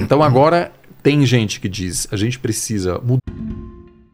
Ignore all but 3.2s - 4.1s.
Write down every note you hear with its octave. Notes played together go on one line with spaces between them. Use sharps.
F4
A3
F4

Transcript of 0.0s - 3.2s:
Então agora tem gente que diz a gente precisa